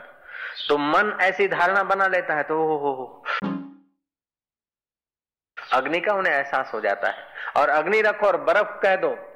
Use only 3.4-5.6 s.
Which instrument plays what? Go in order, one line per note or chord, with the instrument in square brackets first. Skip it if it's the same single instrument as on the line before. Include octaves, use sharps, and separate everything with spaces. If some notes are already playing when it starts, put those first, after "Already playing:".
[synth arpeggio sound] F3 G3 C4 C#4 D#4 F4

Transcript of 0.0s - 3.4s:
दो। तो मन ऐसी धारणा बना लेता है तो हो हो हो,